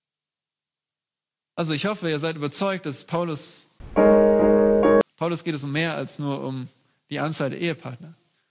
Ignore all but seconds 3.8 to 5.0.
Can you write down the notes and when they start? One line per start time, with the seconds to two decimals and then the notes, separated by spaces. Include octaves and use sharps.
3.96 G#3 D#4 A#4 C#5
4.39 G#3 D#4 A#4 C#5
4.83 G#3 D#4 A#4 C#5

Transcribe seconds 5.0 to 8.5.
Paulus geht es um mehr als nur um die Anzahl der Ehepartner.